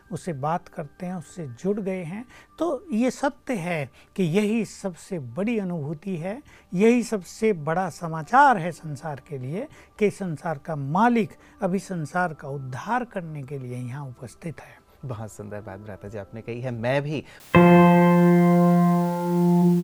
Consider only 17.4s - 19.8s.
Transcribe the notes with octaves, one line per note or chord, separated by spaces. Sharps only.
F3 C5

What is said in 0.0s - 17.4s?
उससे बात करते हैं उससे जुड़ गए हैं। तो ये सत्य है कि यही सबसे बड़ी अनुभूति है यही सबसे बड़ा समाचार है संसार के लिए कि संसार का मालिक अभी संसार का उद्धार करने के लिए यहाँ उपस्थित है। बहुत सुंदर बात भ्राता जी आपने कही है। मैं भी